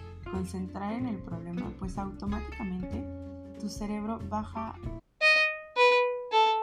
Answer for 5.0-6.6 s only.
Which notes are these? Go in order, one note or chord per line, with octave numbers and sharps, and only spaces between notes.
D#5
B4
A4